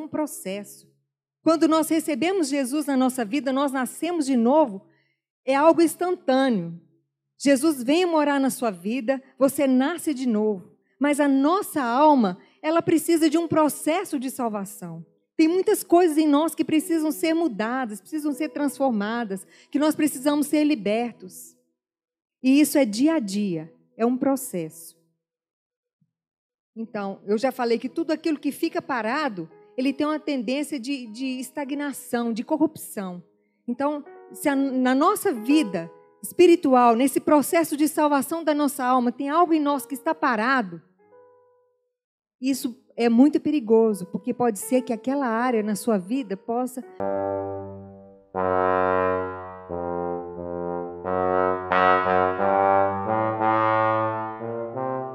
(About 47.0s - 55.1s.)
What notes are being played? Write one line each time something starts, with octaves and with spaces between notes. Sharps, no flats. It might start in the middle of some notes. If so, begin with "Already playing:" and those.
Already playing: G2
F#2
F2
F2
F#2
F#2
F#2
G2
A2
A2
A#2
C3